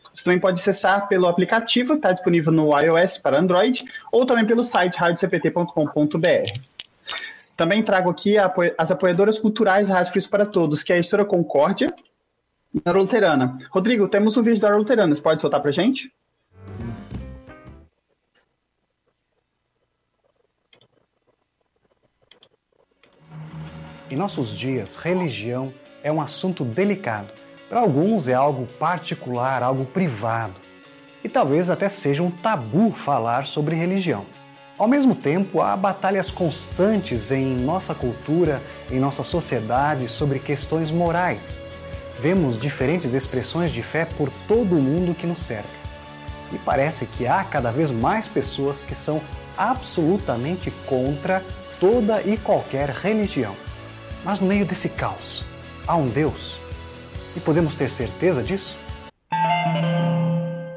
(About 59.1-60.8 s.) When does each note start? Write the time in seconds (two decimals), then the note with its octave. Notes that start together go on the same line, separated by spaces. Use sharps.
59.32 E3 A5
59.44 E5
59.50 F5
59.65 E3 E5
59.75 D5
59.83 C5
59.99 C3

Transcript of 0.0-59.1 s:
Você também pode acessar pelo aplicativo está disponível no iOS para Android ou também pelo site radiocpt.com.br. Também trago aqui as apoiadoras culturais Rádio Cristo para Todos, que é a Editora Concórdia e a Luterana. Rodrigo, temos um vídeo da Luterana, você pode soltar para gente? Em nossos dias, religião é um assunto delicado. Para alguns é algo particular, algo privado. E talvez até seja um tabu falar sobre religião. Ao mesmo tempo, há batalhas constantes em nossa cultura, em nossa sociedade sobre questões morais. Vemos diferentes expressões de fé por todo o mundo que nos cerca. E parece que há cada vez mais pessoas que são absolutamente contra toda e qualquer religião. Mas no meio desse caos, há um Deus. E podemos ter certeza disso?